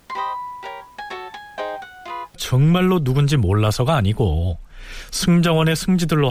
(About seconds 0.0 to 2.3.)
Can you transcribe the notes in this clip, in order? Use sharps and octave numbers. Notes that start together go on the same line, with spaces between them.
C6
G4 C5 D#5 B5
G4 A#4 C#5
G#5
F#4 A4 C#5 A5
G#5
D#4 G#4 C5 G5
F#5
F4 G#4 B4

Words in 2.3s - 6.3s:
정말로 누군지 몰라서가 아니고 승정원의 승지들로